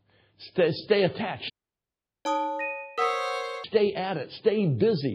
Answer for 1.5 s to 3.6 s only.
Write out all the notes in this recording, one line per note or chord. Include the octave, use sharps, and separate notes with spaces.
D#4 C#5 A5 D#6
A#6 D#7
A#4 C5 C#5 F#5 D#6 E6 B6